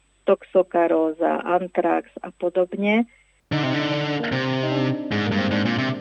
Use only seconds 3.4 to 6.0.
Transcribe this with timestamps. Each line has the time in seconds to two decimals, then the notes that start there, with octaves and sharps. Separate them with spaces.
3.52 D3 D#4
3.63 C3 D#4
3.74 D3
3.79 D#4
3.92 D4
4.20 A#3
4.32 C3 C4
4.63 D#4
4.72 D4
5.12 G#2 G#3
5.26 A#3
5.32 G2
5.39 C4
5.51 G#2 D4
5.65 A#2
5.78 C3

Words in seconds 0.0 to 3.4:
toxokaróza, antrax a podobne.